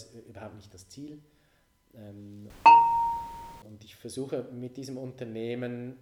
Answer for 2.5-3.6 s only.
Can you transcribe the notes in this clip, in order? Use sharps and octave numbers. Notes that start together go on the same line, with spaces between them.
A#5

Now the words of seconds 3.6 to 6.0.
und ich versuche mit diesem Unternehmen